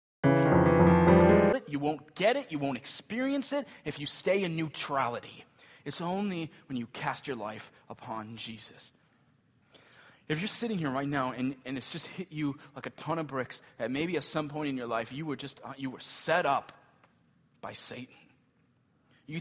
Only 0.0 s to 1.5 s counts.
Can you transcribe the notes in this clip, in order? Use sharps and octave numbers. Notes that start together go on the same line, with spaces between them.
C#3 E3
D#3
F2
E3
F2
F3
F2 G3
G3
G#3